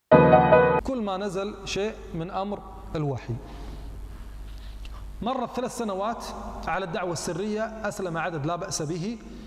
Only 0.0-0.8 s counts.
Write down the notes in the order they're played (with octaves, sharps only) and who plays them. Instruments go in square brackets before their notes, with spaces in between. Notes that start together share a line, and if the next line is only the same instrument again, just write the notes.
[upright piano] D#2 C#3 F3 B4 D#5
D#5 F#5
B4 D#5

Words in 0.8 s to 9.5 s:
كل ما نزل شيء من أمر الوحي. مرت ثلاث سنوات على الدعوة السرية أسلم عدد لا بأس به